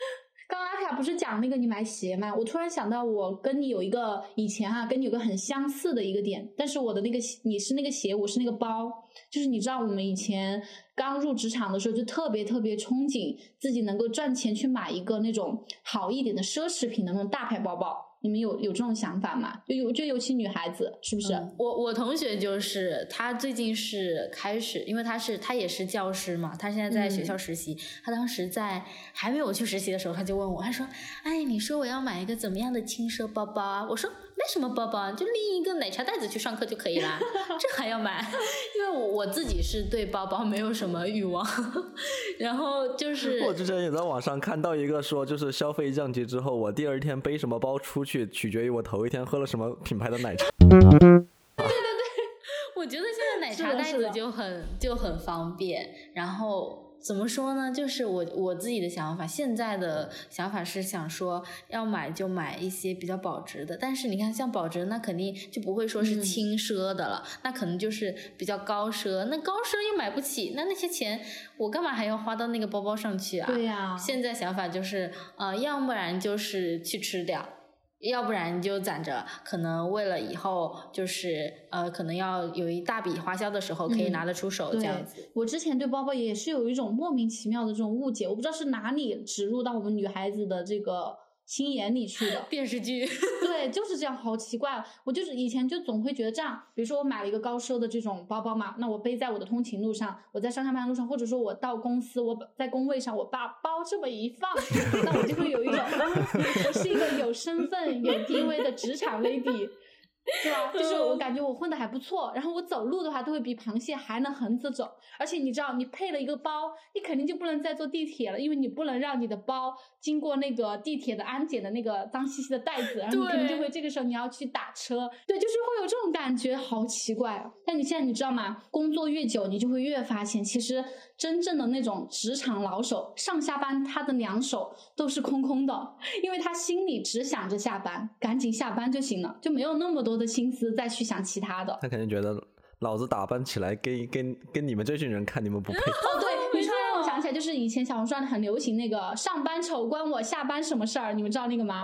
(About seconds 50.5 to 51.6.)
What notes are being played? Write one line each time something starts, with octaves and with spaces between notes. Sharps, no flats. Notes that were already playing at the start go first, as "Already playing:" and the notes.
F2
F#3
F#2
D3
F3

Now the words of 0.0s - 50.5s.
刚阿卡不是讲那个你买鞋吗？我突然想到，我跟你有一个以前啊，跟你有个很相似的一个点，但是我的那个你是那个鞋，我是那个包，就是你知道我们以前刚入职场的时候，就特别特别憧憬自己能够赚钱去买一个那种好一点的奢侈品的那种大牌包包。你们有有这种想法吗？就有就尤其女孩子是不是？嗯我我同学就是她最近是开始，因为她是她也是教师嘛，她现在在学校实习。他当时在还没有去实习的时候，她就问我，她说：“哎，你说我要买一个怎么样的轻奢包包啊？”我说：“买什么包包啊？就拎一个奶茶袋子去上课就可以啦，这还要买？因为我我自己是对包包没有什么欲望，然后就是我之前也在网上看到一个说，就是消费降级之后，我第二天背什么包出去，取决于我头一天喝了什么品牌的奶茶。